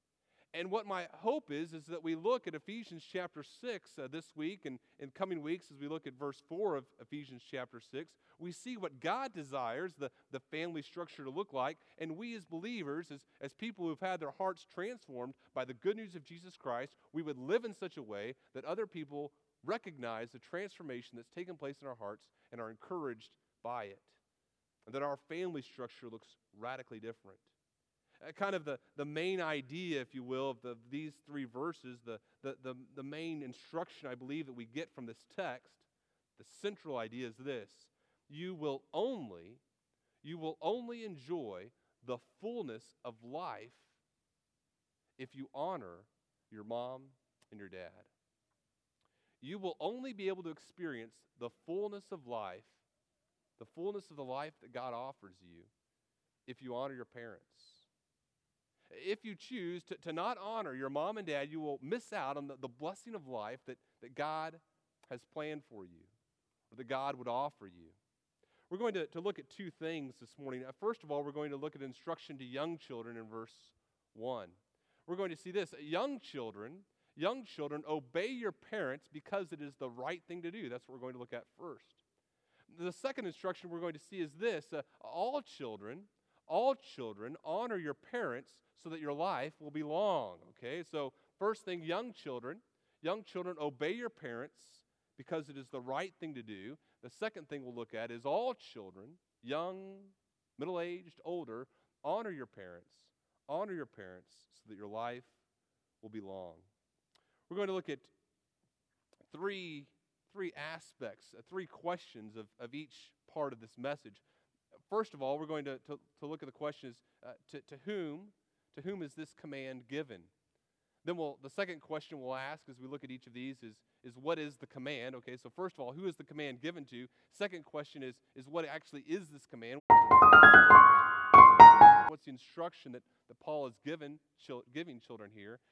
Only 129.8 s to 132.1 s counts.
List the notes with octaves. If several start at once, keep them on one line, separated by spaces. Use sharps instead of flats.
A#5
C6
D#6
F6
G#6
F#6
C6
C#6
C#6
C6
A#5
G#5